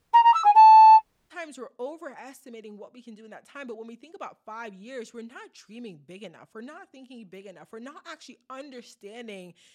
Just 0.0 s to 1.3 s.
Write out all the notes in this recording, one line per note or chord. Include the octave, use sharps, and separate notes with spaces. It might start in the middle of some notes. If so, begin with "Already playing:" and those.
A#5
A#5
E6
G#5
A5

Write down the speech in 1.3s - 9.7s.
times we're overestimating what we can do in that time. But when we think about five years, we're not dreaming big enough. We're not thinking big enough. We're not actually understanding